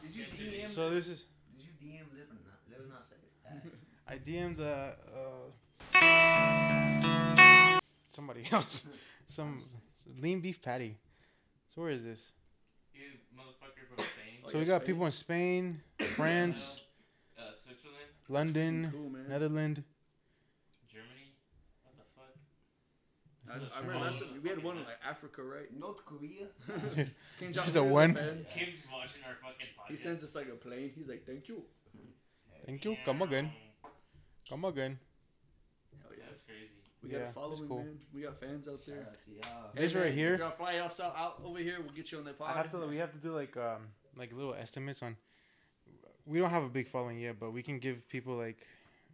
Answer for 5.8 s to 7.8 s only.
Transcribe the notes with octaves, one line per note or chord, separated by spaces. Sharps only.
F#4
E3 E4
D2
D2
E3
E3 F#4